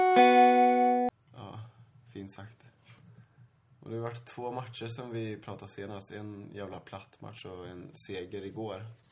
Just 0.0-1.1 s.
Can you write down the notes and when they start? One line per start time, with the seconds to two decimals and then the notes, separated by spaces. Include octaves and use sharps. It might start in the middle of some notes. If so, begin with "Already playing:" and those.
Already playing: F#4
0.16 B3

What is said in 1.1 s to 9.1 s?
Ja, fint sagt. Och det har varit två matcher som vi pratade senast. En jävla platt match och en seger igår.